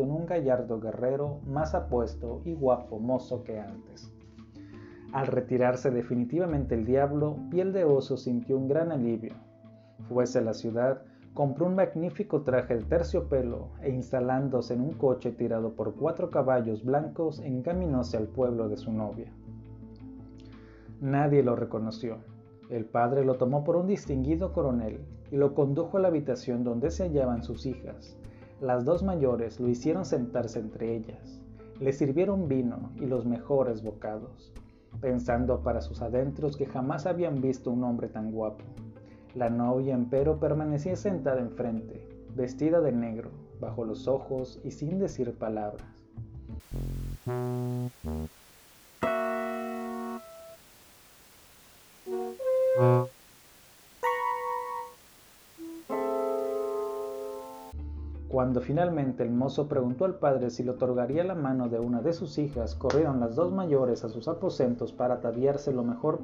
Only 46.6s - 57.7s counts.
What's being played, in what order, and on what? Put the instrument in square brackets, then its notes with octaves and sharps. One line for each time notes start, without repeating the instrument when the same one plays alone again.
[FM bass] F1
B2
D#2
[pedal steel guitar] A#3 F#4 [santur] E5
[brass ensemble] A#3 F#4
C5
[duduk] B2
[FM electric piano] B4 A#5 B5 C#6
[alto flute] E4
[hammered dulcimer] C4 A4 E5 [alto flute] G#4